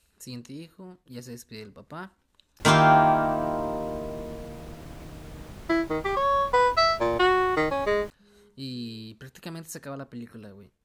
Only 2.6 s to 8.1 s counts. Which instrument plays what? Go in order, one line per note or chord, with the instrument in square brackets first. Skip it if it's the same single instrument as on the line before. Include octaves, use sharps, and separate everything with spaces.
[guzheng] D#3 A#3 E4 F4 G4 F5
[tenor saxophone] E4
D#3
G4
C#5
B4
E5
A#2
F#4
D#3
C#4
G#3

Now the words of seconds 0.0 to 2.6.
siguiente hijo. Ya se despide del papá.